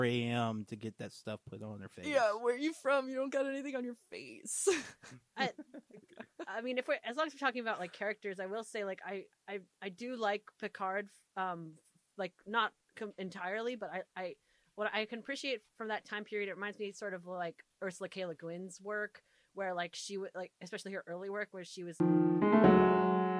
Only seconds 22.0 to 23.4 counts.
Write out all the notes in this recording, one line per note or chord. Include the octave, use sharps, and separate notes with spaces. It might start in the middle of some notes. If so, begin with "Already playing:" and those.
Already playing: D#3 F3
G#3
A3
F#3 G#3